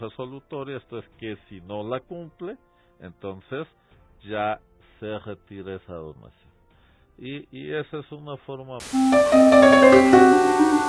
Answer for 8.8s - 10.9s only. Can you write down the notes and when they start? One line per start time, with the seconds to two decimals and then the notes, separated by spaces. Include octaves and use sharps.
8.93 C4
9.12 D5
9.32 C4 D#5
9.52 C4 D5
9.62 C#5
9.72 C#5
9.82 C5
9.92 G4
10.13 F#4
10.33 D4
10.46 D4
10.59 D#4
10.72 D4